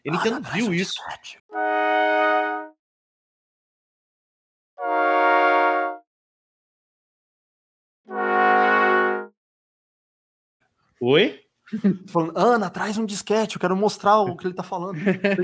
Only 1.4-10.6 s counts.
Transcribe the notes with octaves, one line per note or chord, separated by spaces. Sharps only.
D#4 G#4 D#5 F#5
D#4 F#4 A#4 C#5 F5
G#3 C4 F#4 A#4